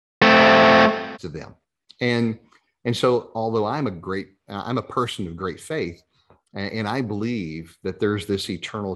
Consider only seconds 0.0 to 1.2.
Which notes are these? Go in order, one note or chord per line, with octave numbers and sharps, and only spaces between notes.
A3 C4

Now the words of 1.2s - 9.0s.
to them. And and so although I'm a great I'm a person of great faith and I believe that there's this eternal